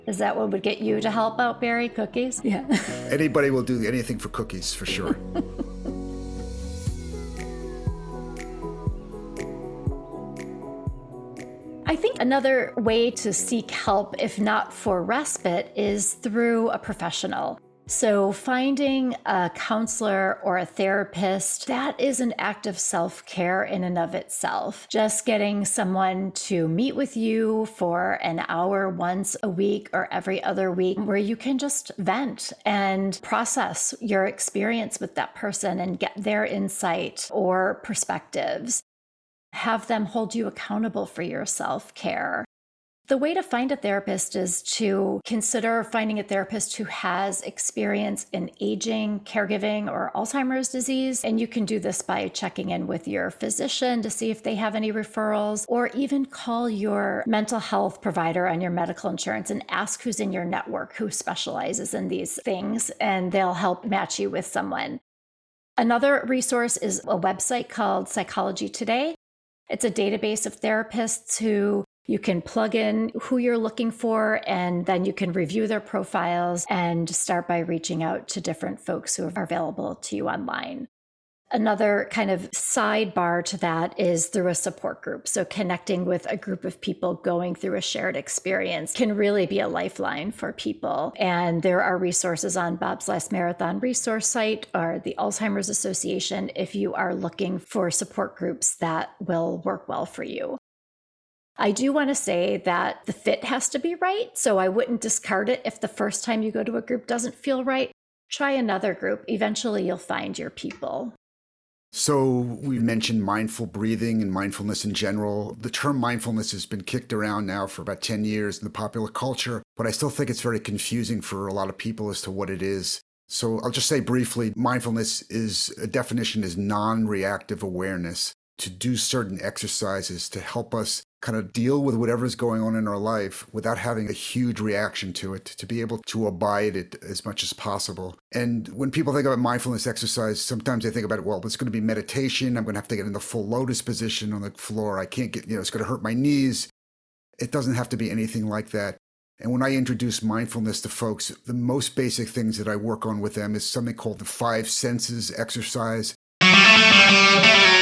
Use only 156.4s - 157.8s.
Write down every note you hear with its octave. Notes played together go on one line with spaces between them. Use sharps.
F#3
G3
A3
A3
G3
G3
A3
G3
F#3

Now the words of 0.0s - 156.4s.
Is that what would get you to help out, Barry? Cookies? Yeah. Anybody will do anything for cookies for sure. another way to seek help, if not for respite, is through a professional. So, finding a counselor or a therapist, that is an act of self care in and of itself. Just getting someone to meet with you for an hour once a week or every other week, where you can just vent and process your experience with that person and get their insight or perspectives have them hold you accountable for your self care. The way to find a therapist is to consider finding a therapist who has experience in aging, caregiving, or Alzheimer's disease. And you can do this by checking in with your physician to see if they have any referrals, or even call your mental health provider on your medical insurance and ask who's in your network who specializes in these things, and they'll help match you with someone. Another resource is a website called Psychology Today. It's a database of therapists who you can plug in who you're looking for, and then you can review their profiles and start by reaching out to different folks who are available to you online. Another kind of sidebar to that is through a support group. So, connecting with a group of people going through a shared experience can really be a lifeline for people. And there are resources on Bob's Last Marathon resource site or the Alzheimer's Association if you are looking for support groups that will work well for you. I do want to say that the fit has to be right. So, I wouldn't discard it if the first time you go to a group doesn't feel right. Try another group. Eventually, you'll find your people. So, we mentioned mindful breathing and mindfulness in general. The term mindfulness has been kicked around now for about 10 years in the popular culture, but I still think it's very confusing for a lot of people as to what it is. So, I'll just say briefly mindfulness is a definition is non reactive awareness to do certain exercises to help us kind of deal with whatever's going on in our life without having a huge reaction to it, to be able to abide it as much as possible. And when people think about mindfulness exercise, sometimes they think about, well, it's going to be meditation. I'm going to have to get in the full lotus position on the floor. I can't get, you know, it's going to hurt my knees. It doesn't have to be anything like that. And when I introduce mindfulness to folks, the most basic things that I work on with them is something called the five senses exercise.